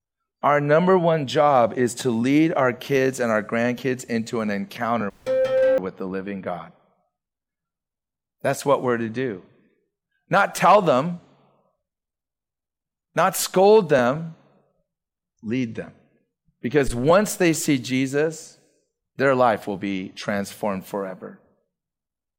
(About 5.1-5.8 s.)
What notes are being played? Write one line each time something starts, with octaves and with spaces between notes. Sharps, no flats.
C4
C4
C4
C#4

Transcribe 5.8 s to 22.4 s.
with the living God. That's what we're to do. Not tell them, not scold them, lead them. Because once they see Jesus, their life will be transformed forever.